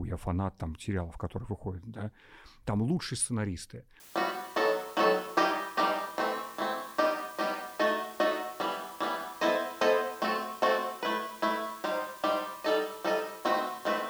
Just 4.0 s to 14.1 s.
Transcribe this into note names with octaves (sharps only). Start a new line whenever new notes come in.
G3 B3 F#4
D#3 F#3 B3 F#4 A4
D#3 F#3 B3 F#4 A4
E3 G3 D#4 G4 D#5
E3 G3 D#4 G4 D#5
E3 A3 C4
E3 A3 C4
G3 B3 D#4 G4 D#5
G3 B3 D#4 G4 D#5
A3 D#4 F#4 A4 D#5
A3 D#4 F#4 A4 D#5
E3 G3 B3
E3 G3 B3
B3 E4 A4 C5 D#5
B3 E4 A4 C5 D#5
A3 C4 F#4 A4
A3 C4 F#4 A4
A3 E4 B4
A3 E4 B4
G3 D#4 G4 C5
G3 D#4 G4 C5
G3 D#4 A4 D#5
G3 D#4 A4 D#5
D#3 A3 C4 F#4 B4
D#3 A3 C4 F#4 B4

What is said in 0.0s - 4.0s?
Я фанат там сериалов, которые выходят, да. Там лучшие сценаристы,